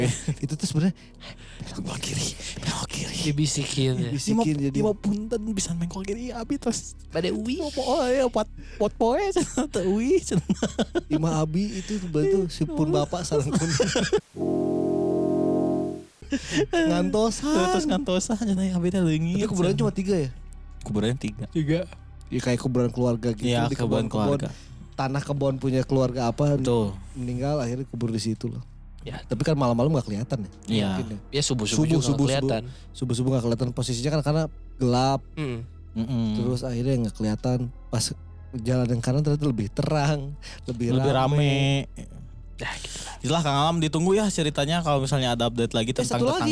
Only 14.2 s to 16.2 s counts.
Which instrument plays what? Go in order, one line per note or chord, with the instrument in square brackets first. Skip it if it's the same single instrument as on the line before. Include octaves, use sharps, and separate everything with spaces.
[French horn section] F2 C3 A3 D#4 F4 G4